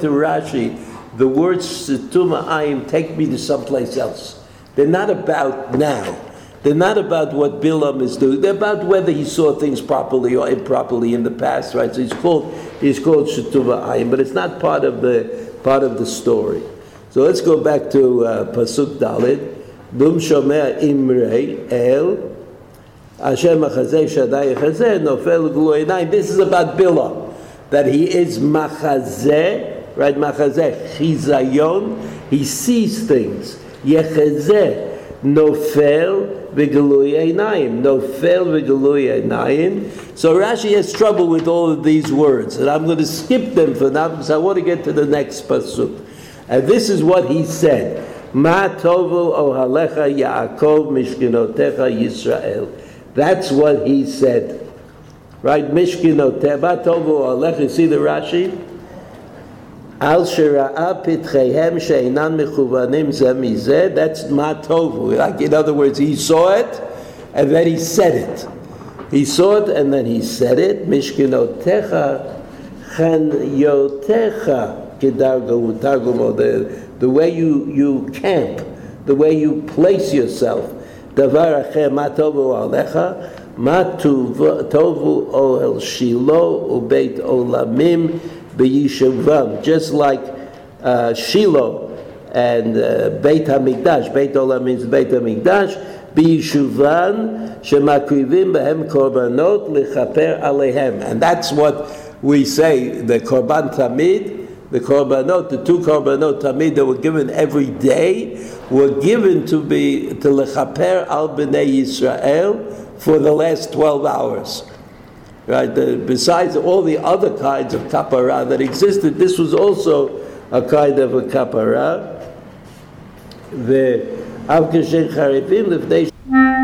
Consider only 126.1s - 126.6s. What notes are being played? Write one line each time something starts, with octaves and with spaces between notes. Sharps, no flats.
C4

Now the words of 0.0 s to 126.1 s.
to Rashi, the words situm ha'ayim take me to someplace else. They're not about now. They're not about what Bilam is doing. They're about whether he saw things properly or improperly in the past, right? So he's called he's called Shetuva Ayin, but it's not part of the part of the story. So let's go back to uh, Pasuk Dalit. Dum Shomea Imrei El Hashem Achazeh Shaddai Achazeh Nofel Gluenai. This is about Bilam, that he is Machazeh, right? Machazeh Chizayon. He sees things. Yechazeh Nofel v'gelui einayim. Nofel v'gelui einayim. So Rashi has trouble with all of these words, and I'm going to skip them for now because I want to get to the next pasuk. And this is what he said. Ma tovu ohalecha Yaakov mishkinotecha Yisrael. That's what he said. Right? Mishkinotecha. Ma tovu ohalecha. See the Rashi? Al shira'a she'inan mechuvanim ze mizeh, that's matovu. Like in other words, he saw it and then he said it. He saw it and then he said it. Mishkinotecha chanyotecha kedargo the, the way you, you camp, the way you place yourself. Davar acher matovu alecha, matovu ohel shilo ubeit olamim b'yishuvam, just like uh, Shiloh and uh, Beit Hamikdash. Beit Olam means Beit Hamikdash. B'yishuvan shemakrivim behem korbanot lechaper alehem, and that's what we say. The korban tamid, the korbanot, the two korbanot tamid that were given every day, were given to be to lechaper al bnei Yisrael for the last twelve hours. Right? The, besides all the other kinds of kapara that existed, this was also a kind of a kapara. The Avkashen Charifim Lifnei